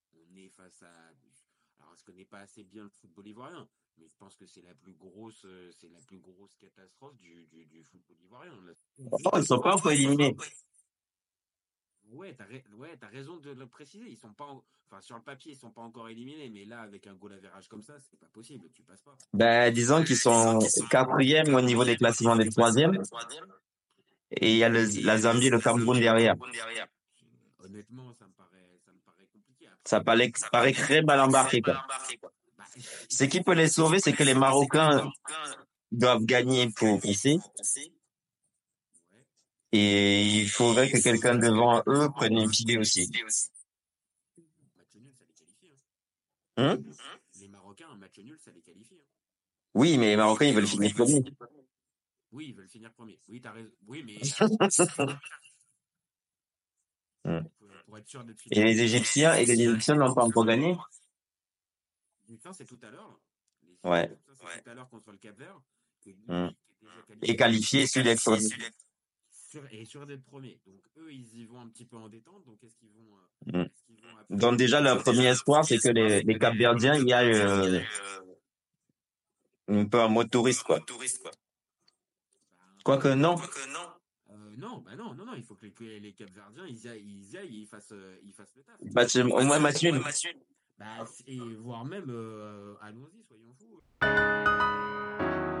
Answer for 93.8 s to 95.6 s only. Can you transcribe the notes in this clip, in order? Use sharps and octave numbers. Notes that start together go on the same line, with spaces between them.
C#3 G#3 D#4 F#6 A6
F#6 A6
D#6 F#6
B5 D#6
E2 D#3 F#3 C#4 E4